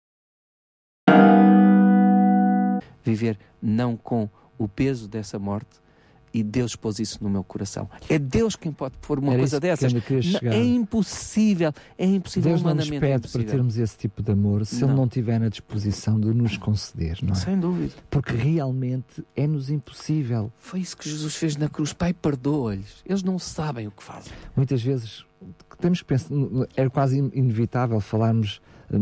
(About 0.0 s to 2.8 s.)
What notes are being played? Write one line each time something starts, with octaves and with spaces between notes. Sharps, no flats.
G3 B3 C#4 D#4 A#4 F5